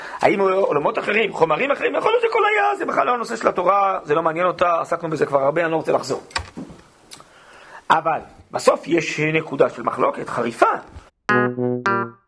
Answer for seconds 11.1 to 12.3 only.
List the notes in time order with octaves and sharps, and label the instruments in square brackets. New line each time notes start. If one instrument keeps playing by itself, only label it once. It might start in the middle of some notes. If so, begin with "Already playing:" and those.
[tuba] B2 [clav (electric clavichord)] G#3
[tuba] B2
[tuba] A#2 [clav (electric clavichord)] G3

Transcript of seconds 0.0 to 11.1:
האם עולמות אחרים, חומרים אחרים, יכול להיות שכל היה, זה בכלל לא הנושא של התורה, זה לא מעניין אותה, עסקנו בזה כבר הרבה, אני לא רוצה לחזור. אבל בסוף יש נקודה של מחלוקת חריפה.